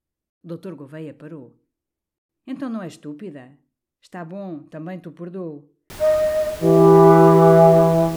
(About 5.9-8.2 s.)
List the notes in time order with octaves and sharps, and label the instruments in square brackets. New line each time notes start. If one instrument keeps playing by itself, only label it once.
[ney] D#5
[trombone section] E3 [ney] G4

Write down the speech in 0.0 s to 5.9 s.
Doutor Gouveia parou. Então não é estúpida? Está bom, também te perdoo.